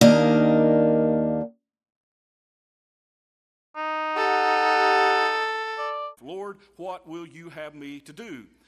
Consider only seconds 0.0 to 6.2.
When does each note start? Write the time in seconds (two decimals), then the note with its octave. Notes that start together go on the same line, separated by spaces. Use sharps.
0.01 D#2 D#3 A#3 D4 D#5
3.76 D#4
4.17 G4 A4 F#5
5.78 D5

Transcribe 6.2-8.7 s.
Lord, what will you have me to do?